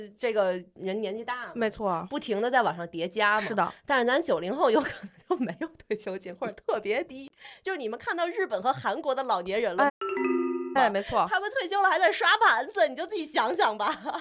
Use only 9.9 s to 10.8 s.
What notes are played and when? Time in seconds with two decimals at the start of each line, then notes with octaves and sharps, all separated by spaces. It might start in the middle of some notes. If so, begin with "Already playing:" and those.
10.01 G4
10.09 F#4
10.17 C4
10.25 F4